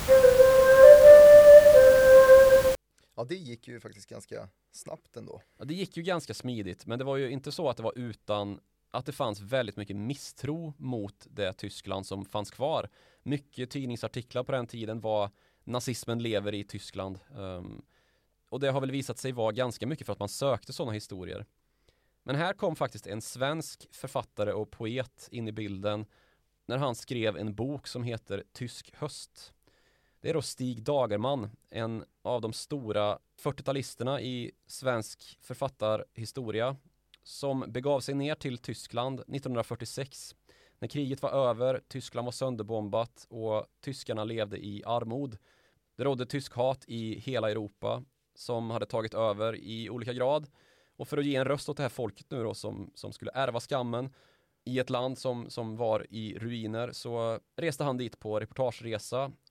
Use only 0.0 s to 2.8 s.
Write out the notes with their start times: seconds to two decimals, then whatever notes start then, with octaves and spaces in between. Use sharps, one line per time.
0.09 C5
0.23 B4
0.39 C5
0.83 D5
1.01 D5
1.74 C5